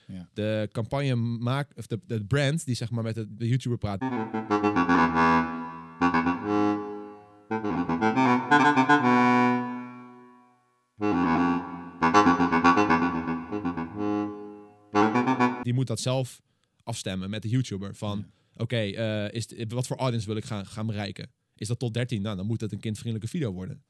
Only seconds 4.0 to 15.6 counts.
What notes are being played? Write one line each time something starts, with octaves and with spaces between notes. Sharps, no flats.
C3
B2
A2
A2
G#2
G#2
F2
F2
E2
E2
F2
E2
F2
G#2
A2
G#2
E2
F2
E2
A2
C3
B2
D3
C3
D3
C3
D3
B2
G#2
F2
E2
F2
E2
G#2
F2
F2
E2
F2
G#2
E2
F2
E2
E2
G#2
F2
E2
G#2
G#2
A2
B2
C3
B2